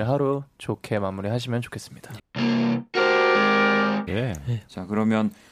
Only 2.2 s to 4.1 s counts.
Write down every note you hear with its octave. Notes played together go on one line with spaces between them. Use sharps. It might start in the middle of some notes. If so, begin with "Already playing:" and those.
C2 A#3
F#4 G4 A#4 C5 D5
G#3 C4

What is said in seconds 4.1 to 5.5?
예. 자, 그러면